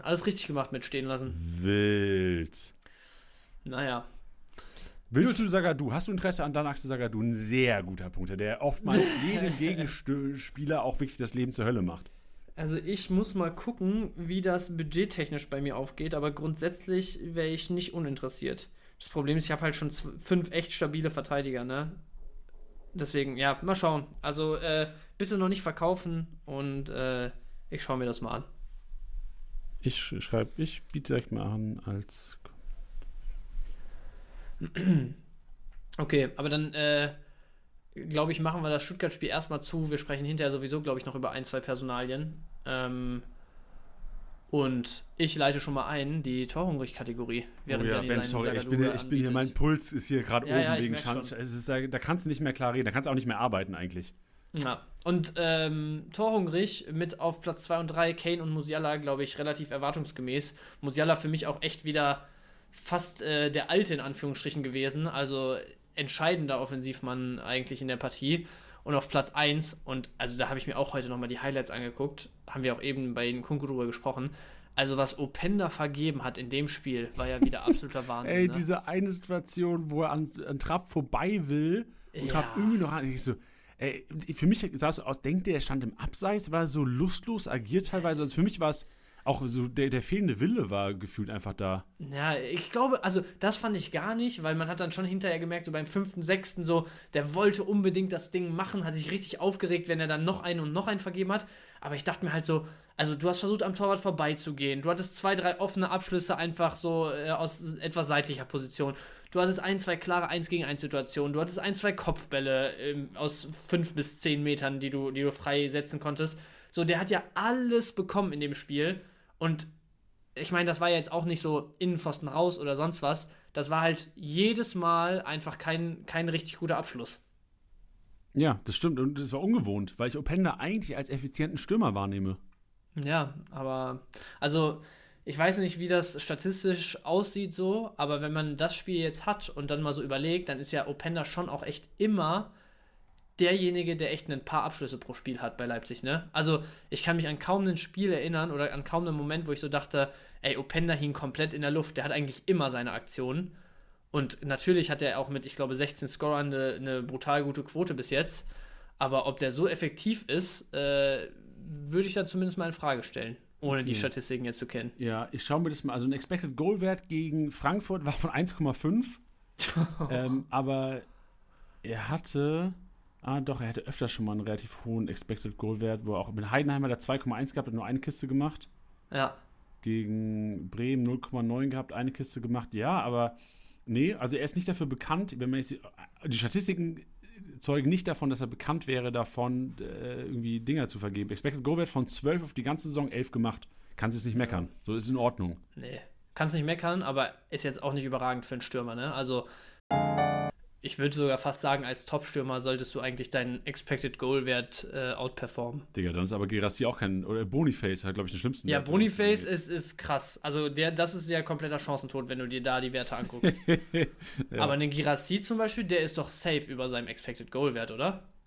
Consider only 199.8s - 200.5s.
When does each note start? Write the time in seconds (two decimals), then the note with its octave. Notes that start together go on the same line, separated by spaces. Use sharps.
199.91 F2 D3 G#3 F5 G#5
200.18 D5 F#5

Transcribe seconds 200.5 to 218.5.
ich würde sogar fast sagen, als Top-Stürmer solltest du eigentlich deinen Expected Goal-Wert äh, outperformen. Digga, dann ist aber Gerassi auch kein. Oder Boniface hat, glaube ich, den schlimmsten. Ja, Wert. Boniface ist, ist krass. Also, der, das ist ja kompletter Chancentod, wenn du dir da die Werte anguckst. Ja. Aber einen Girassi zum Beispiel, der ist doch safe über seinem Expected Goal-Wert, oder?